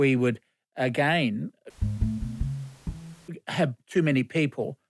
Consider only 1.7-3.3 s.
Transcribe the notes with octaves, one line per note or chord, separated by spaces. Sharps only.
G#2
A2
B2
C#3
E3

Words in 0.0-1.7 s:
we would again